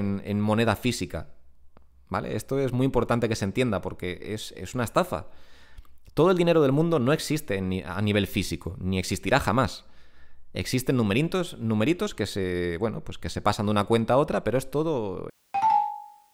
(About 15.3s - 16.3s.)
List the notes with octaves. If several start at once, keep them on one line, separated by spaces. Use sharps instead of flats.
G5
A5
G#5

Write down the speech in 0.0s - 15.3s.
en, moneda física. ¿Vale? Esto es muy importante que se entienda porque es, una estafa. Todo el dinero del mundo no existe a nivel físico, ni existirá jamás. Existen numeritos, numeritos que se, bueno, pues que se pasan de una cuenta a otra, pero es todo,